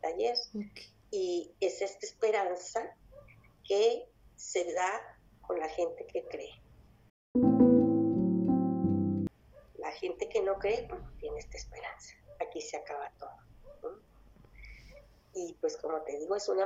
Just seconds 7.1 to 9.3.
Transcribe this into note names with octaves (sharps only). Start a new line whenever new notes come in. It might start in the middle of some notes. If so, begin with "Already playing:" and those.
B3
A2 E3 C4
B3
C4
A2 F#3
C4
G2 E3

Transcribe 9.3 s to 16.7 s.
La gente que no cree pues, tiene esta esperanza. Aquí se acaba todo. Y pues como te digo, es una